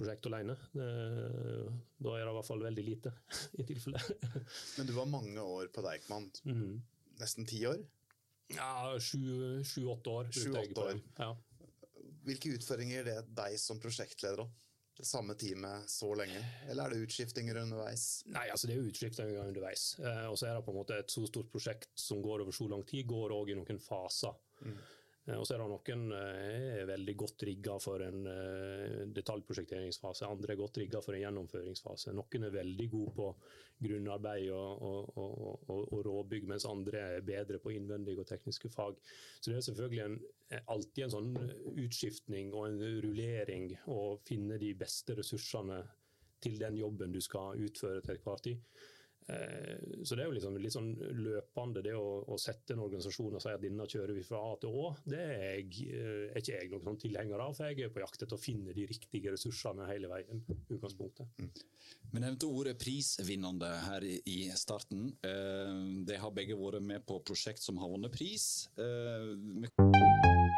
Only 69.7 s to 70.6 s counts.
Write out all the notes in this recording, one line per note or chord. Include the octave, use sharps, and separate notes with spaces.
G2
G5
G#1
F2 G#5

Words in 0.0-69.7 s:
prosjekt alene. Eh, da er det i hvert fall veldig lite, i tilfelle. Men du var mange år på Deichman. Mm. Nesten ti år? Ja, sju-åtte år. Sju, år. Ja. Hvilke utfordringer er det deg som prosjektleder? Det samme teamet så lenge, eller er det utskiftinger underveis? Nei, altså Det er utskiftinger underveis. Eh, og så er det på en måte et så stort prosjekt som går over så lang tid, går òg i noen faser. Mm. Eh, og så er det noen eh, er veldig godt rigga for en eh, detaljprosjekteringsfase, andre er godt rigga for en gjennomføringsfase. Noen er veldig gode på grunnarbeid og, og, og, og, råbygg, mens andre er bedre på innvendige og tekniske fag. Så det er selvfølgelig en, alltid en sånn utskiftning og en rullering å finne de beste ressursene til den jobben du skal utføre til enhver tid. Eh, så det er jo liksom litt sånn løpende, det å, å, sette en organisasjon og si at denne kjører vi fra A til Å, det er, jeg, eh, er ikke jeg noen sånn tilhenger av. For jeg er på jakt etter å finne de riktige ressursene hele veien. utgangspunktet. Mm. Vi nevnte ordet prisvinnende her i starten. Det de har begge vært med på prosjekt som har vunnet pris. Vi